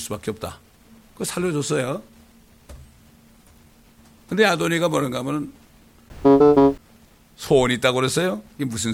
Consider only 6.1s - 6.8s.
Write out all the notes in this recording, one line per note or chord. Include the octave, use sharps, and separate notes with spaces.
C#3
D3
C#3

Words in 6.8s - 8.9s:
소원이 있다고 그랬어요. 이게 무슨